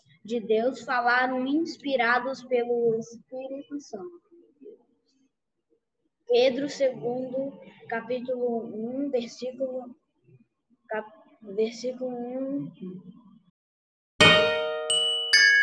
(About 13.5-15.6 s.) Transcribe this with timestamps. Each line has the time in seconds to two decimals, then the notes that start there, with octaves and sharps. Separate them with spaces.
14.20 A#4 D#5 F#5
14.90 F#7
15.33 G#6 A6 C#7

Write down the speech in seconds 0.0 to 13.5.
de Deus falaram inspirados pelo Espírito Santo. Pedro 2, capítulo 1, versículo, cap, versículo 1,